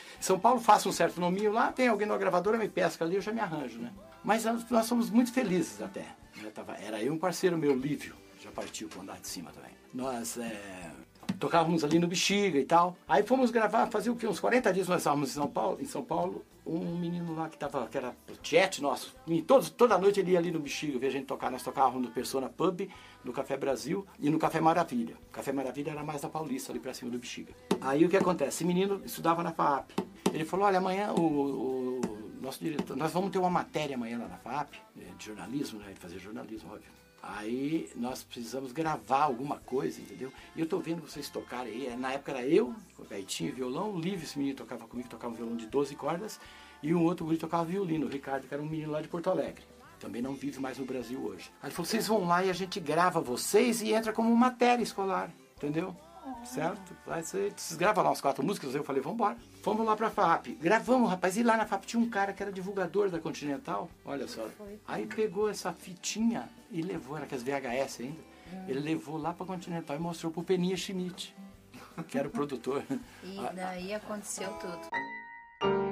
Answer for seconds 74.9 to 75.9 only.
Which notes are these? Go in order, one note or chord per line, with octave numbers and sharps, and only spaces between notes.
A#5 A#6 B6
D2 G3 G4 A#4 D6 F7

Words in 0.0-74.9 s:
São Paulo faço um certo nominho lá, tem alguém na gravadora, me pesca ali, eu já me arranjo, né? Mas nós somos muito felizes até. Já tava, era eu um parceiro meu, Lívio, já partiu pro andar de cima também. Nós é, tocávamos ali no Bexiga e tal. Aí fomos gravar, fazia o quê? Uns 40 dias nós estávamos em São Paulo, em São Paulo. Um menino lá que tava, que era jet nosso. E todos, toda noite ele ia ali no Bexiga ver a gente tocar. Nós tocávamos no Persona Pub, no Café Brasil e no Café Maravilha. O Café Maravilha era mais da Paulista, ali pra cima do Bexiga. Aí o que acontece? Esse menino estudava na FAP. Ele falou, olha, amanhã o, o nosso diretor, nós vamos ter uma matéria amanhã lá na FAP, eh, de jornalismo, né? Ele fazia jornalismo, óbvio. Aí nós precisamos gravar alguma coisa, entendeu? E eu tô vendo vocês tocarem aí. Na época era eu, o Gaitinho, violão, o Livre, esse menino tocava comigo, tocava um violão de 12 cordas, e um outro guri tocava violino, o Ricardo, que era um menino lá de Porto Alegre. Também não vive mais no Brasil hoje. Aí ele falou, vocês vão lá e a gente grava vocês e entra como matéria escolar, entendeu? Certo? Aí você- vocês gravam lá umas quatro músicas, eu falei, vamos embora. Fomos lá pra FAP. Gravamos, rapaz. E lá na FAP tinha um cara que era divulgador da Continental. Olha só. Aí pegou essa fitinha e levou, era com as VHS ainda. Ele levou lá pra Continental e mostrou pro Peninha Schmidt, que era o produtor. E daí aconteceu tudo.